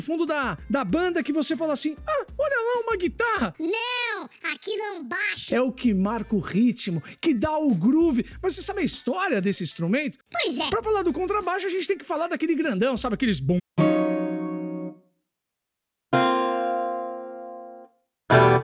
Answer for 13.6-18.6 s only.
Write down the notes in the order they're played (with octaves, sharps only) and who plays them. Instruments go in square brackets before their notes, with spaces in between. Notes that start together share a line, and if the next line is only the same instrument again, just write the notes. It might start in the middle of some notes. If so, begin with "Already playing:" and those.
[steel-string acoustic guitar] F3 F#3 C#4 D#4 C#5
[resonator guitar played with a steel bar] A#3 C4 F4
E2 B2 G3 A3 G4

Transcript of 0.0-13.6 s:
fundo da, da banda que você fala assim: ah, olha lá uma guitarra. Não, aquilo é um baixo. É o que marca o ritmo, que dá o groove. Mas você sabe a história desse instrumento? Pois é. Pra falar do contrabaixo, a gente tem que falar daquele grandão, sabe aqueles bom,